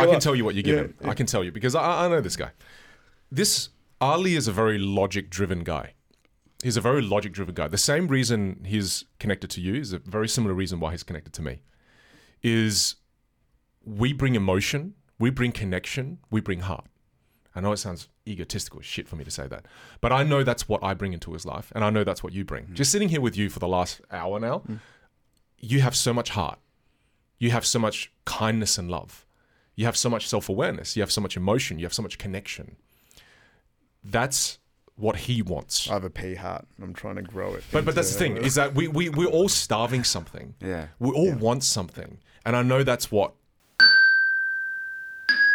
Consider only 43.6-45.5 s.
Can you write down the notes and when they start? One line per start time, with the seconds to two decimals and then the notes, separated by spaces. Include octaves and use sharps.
43.80 G6
45.29 G#6